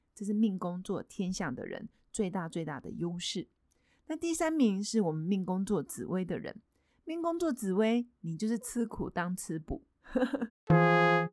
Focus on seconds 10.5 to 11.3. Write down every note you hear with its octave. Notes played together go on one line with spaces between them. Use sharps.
E3 F3 G#4